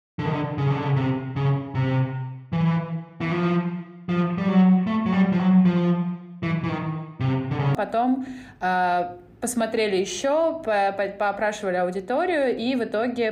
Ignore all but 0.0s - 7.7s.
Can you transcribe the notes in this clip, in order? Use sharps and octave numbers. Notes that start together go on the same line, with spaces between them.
D3
D#3
D3
C#3
D3
C#3
C3
C#3
C3
E3
E3
F3
F3
G3
F#3
A3
F#3
G3
F3
F#3
F3
E3
E3
D#3
C3
D3
C#3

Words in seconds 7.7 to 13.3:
потом э, посмотрели еще, поопрашивали аудиторию и в итоге